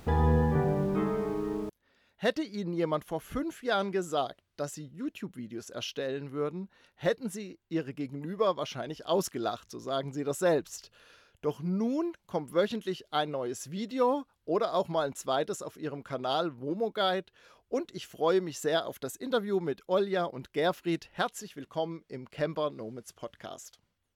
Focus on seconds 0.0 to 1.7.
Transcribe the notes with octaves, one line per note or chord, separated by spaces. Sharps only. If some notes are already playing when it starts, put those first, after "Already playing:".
D#2 A#3 B4 G#5 A6
D3 G3
G#3 A3 D#4